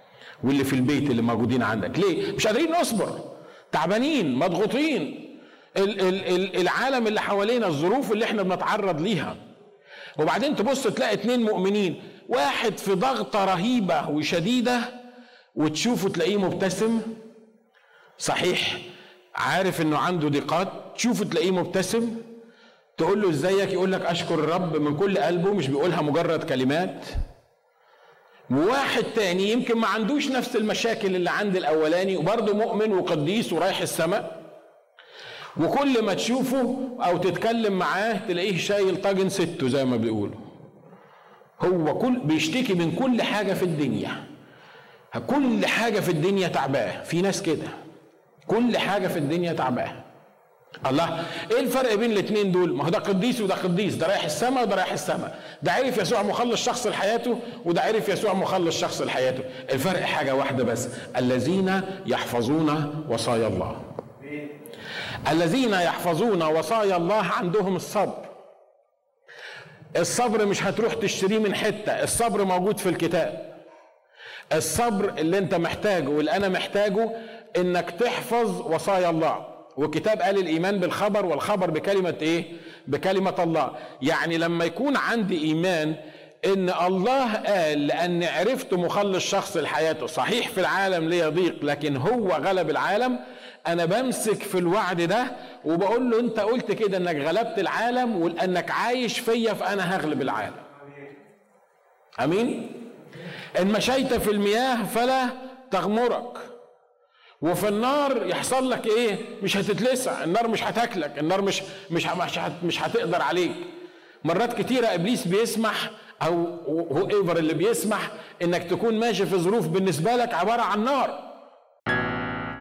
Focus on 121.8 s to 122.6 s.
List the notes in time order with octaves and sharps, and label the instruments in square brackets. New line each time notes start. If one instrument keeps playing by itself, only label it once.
[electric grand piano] A1 B2 G#6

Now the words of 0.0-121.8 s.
واللي في البيت اللي موجودين عندك. ليه؟ مش قادرين نصبر. تعبانين مضغوطين. العالم اللي حوالينا الظروف اللي إحنا بنتعرض ليها. وبعدين تبص تلاقي اتنين مؤمنين واحد في ضغطة رهيبة وشديدة وتشوفه تلاقيه مبتسم. صحيح عارف إنه عنده ضيقات تشوفه تلاقيه مبتسم. تقول له إزيك؟ يقول لك أشكر الرب من كل قلبه مش بيقولها مجرد كلمات. وواحد تاني يمكن ما عندوش نفس المشاكل اللي عند الأولاني وبرضه مؤمن وقديس ورايح السماء. وكل ما تشوفه أو تتكلم معاه تلاقيه شايل طاجن سته زي ما بيقولوا. هو كل بيشتكي من كل حاجة في الدنيا. كل حاجة في الدنيا تعباه. في ناس كده. كل حاجة في الدنيا تعباه. الله إيه الفرق بين الاثنين دول؟ ما هو ده قديس وده قديس. ده رايح السماء وده رايح السماء. ده عرف يسوع مخلص شخص لحياته وده عرف يسوع مخلص شخص لحياته. الفرق حاجة واحدة بس. الذين يحفظون وصايا الله. الذين يحفظون وصايا الله عندهم الصبر. الصبر مش هتروح تشتريه من حتة الصبر موجود في الكتاب. الصبر اللي انت محتاجه واللي أنا محتاجه انك تحفظ وصايا الله. والكتاب قال الإيمان بالخبر والخبر بكلمة إيه؟ بكلمة الله. يعني لما يكون عندي إيمان إن الله قال لأن عرفت مخلص شخص لحياته. صحيح في العالم ليه ضيق لكن هو غلب العالم أنا بمسك في الوعد ده وبقول له أنت قلت كده إنك غلبت العالم ولانك عايش فيا فأنا هغلب العالم. آمين؟ إن مشيت في المياه فلا تغمرك. وفي النار يحصل لك إيه؟ مش هتتلسع. النار مش هتاكلك. النار مش مش مش, مش هتقدر عليك. مرات كتيرة إبليس بيسمح أو هو ايفر اللي بيسمح إنك تكون ماشي في ظروف بالنسبة لك عبارة عن نار.